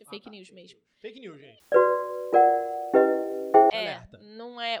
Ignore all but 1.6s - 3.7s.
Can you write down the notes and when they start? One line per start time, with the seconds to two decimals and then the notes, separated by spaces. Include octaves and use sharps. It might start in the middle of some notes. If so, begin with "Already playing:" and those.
1.72 F#4 B4 D5
2.33 F4 A#4 D5 F#5
2.94 C#4 E4 G4 B4 D#5
3.54 E4 G#4 C5 E5 G5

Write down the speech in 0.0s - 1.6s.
É Ah, fake tá, news mesmo. Fake news, gente.